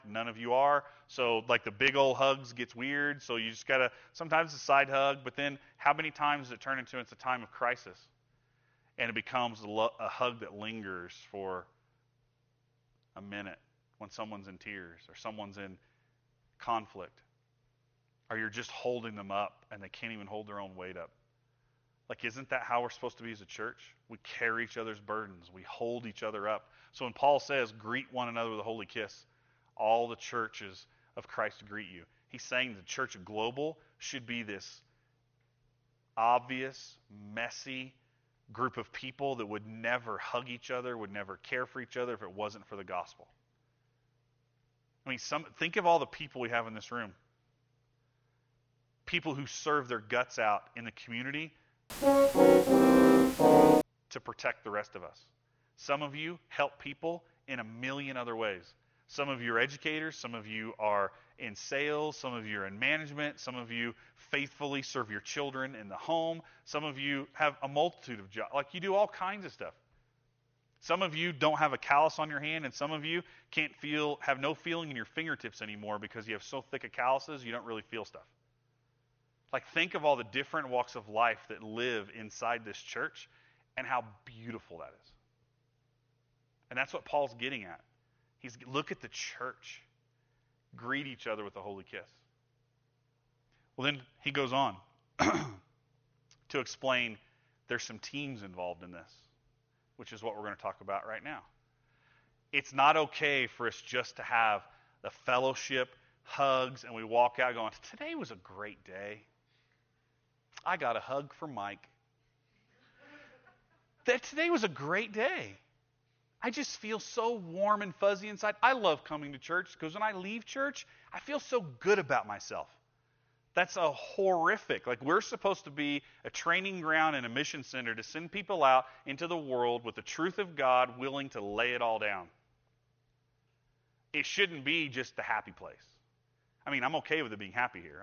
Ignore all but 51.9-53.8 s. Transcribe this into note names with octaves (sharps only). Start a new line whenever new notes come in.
C#4
D#3 F#3 C4 C#4 F#4 B4
D#2 E3 G3 C4
D3 D#3 F#3 B3 C#4 D#4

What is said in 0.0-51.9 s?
None of you are. So like the big old hugs gets weird. So you just gotta sometimes a side hug, but then how many times does it turn into it's a time of crisis, and it becomes a, lo- a hug that lingers for a minute when someone's in tears or someone's in conflict, or you're just holding them up and they can't even hold their own weight up. Like, isn't that how we're supposed to be as a church? We carry each other's burdens, we hold each other up. So when Paul says, greet one another with a holy kiss, all the churches of Christ greet you. He's saying the church global should be this obvious, messy group of people that would never hug each other, would never care for each other if it wasn't for the gospel. I mean, some, think of all the people we have in this room. People who serve their guts out in the community